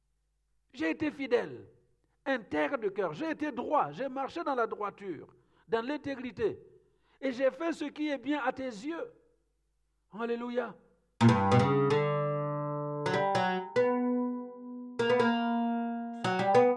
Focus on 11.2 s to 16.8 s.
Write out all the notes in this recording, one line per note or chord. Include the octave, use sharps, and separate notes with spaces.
A#2
G2
B2
C#3
D3
F#3
G3
F#3
B3
A#3
B3
A#3
F#3
G3
B3